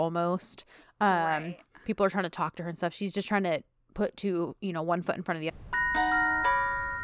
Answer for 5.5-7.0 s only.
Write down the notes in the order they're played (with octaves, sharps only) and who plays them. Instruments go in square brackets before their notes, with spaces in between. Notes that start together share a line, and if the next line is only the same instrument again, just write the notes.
[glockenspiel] B5 F#6 A#6
[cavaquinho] D#4 F#5 A#5
[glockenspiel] F6 A#6
[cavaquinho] C#5 B5 D6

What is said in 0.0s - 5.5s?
almost. Um Right. people are trying to talk to her and stuff. She's just trying to put two, you know, one foot in front of the